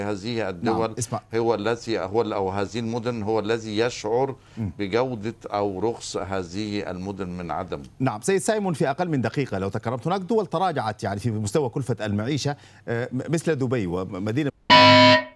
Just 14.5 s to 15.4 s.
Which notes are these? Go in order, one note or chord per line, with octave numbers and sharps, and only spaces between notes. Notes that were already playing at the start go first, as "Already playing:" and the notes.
D#5 B5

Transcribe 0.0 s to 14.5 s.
هذه الدول نعم. اسمع. هو الذي هو أو هذه المدن هو الذي يشعر بجودة أو رخص هذه المدن من عدم نعم سيد سايمون في أقل من دقيقة لو تكرمت هناك دول تراجعت يعني في مستوى كلفة المعيشة مثل دبي ومدينه